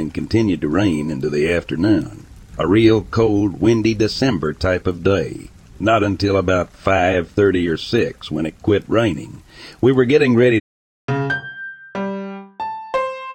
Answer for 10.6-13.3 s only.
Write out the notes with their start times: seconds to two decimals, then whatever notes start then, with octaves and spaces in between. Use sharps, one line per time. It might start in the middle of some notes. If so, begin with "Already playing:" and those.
11.08 C#3
11.30 G6
11.95 G3
12.60 A5
12.94 C5